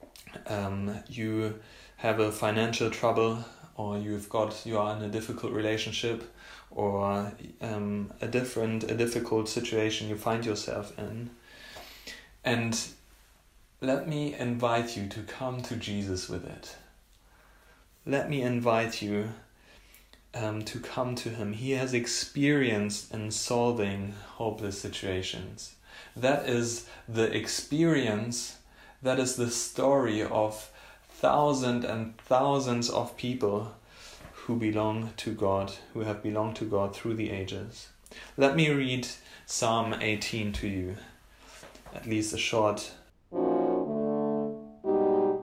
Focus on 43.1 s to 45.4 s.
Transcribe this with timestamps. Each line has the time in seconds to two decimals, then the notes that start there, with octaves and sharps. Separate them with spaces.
43.33 F#2 A#2 F3 C#4 D#4 F#4
43.86 D3 A3
44.85 G#2 B2 G3 G#3 D#4 G4